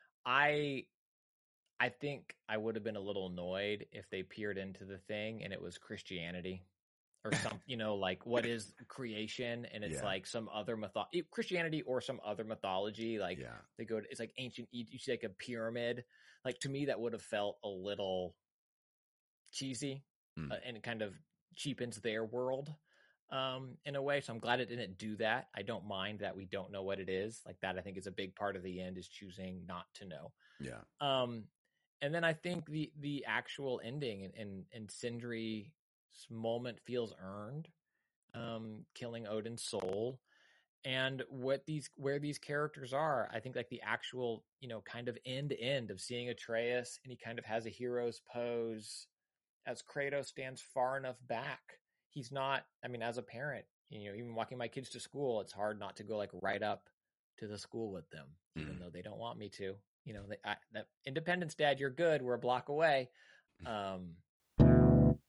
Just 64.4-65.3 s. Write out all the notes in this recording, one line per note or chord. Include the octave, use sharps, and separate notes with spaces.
D2 B2 E3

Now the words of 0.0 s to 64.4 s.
I I think I would have been a little annoyed if they peered into the thing and it was Christianity or some, you know, like what is creation, and it's Yeah. like some other mytho Christianity or some other mythology, like yeah, they go to it's like ancient Egypt. You see like a pyramid. Like to me, that would have felt a little cheesy, Mm. uh, and it kind of cheapens their world um, in a way. So I'm glad it didn't do that. I don't mind that we don't know what it is. Like that, I think is a big part of the end is choosing not to know. yeah, Um, and then I think the the actual ending and and, and Sindri's moment feels earned, um, killing Odin's soul, and what these where these characters are. I think like the actual you know kind of end to end of seeing Atreus, and he kind of has a hero's pose as Kratos stands far enough back. He's not. I mean, as a parent, you know, even walking my kids to school, it's hard not to go like right up to the school with them, even Mm. though they don't want me to. You know, they, I, that Independence Dad, you're good. We're a block away. Um,